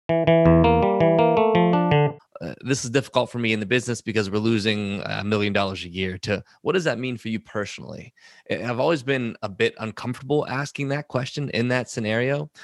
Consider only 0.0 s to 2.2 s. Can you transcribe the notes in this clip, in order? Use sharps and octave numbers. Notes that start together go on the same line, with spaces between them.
E3
E3
E2
A#3
G3
E3
A#3
A3
F3
D4
D3